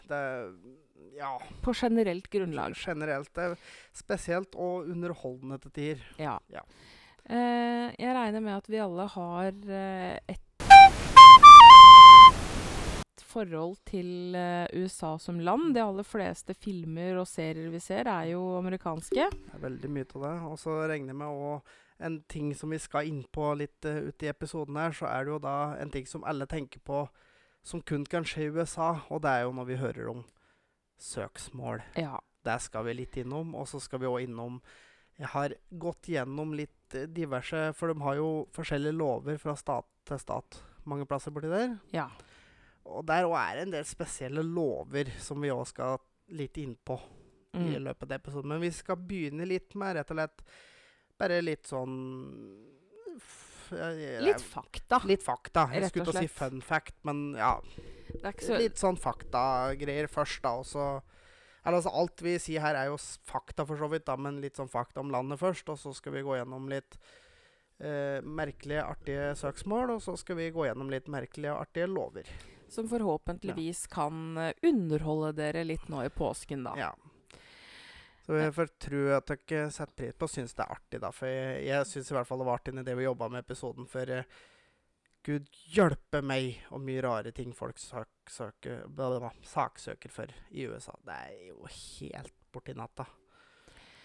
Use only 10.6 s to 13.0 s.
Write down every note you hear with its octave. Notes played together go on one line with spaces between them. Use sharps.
G5
C6
D6
A#5
C6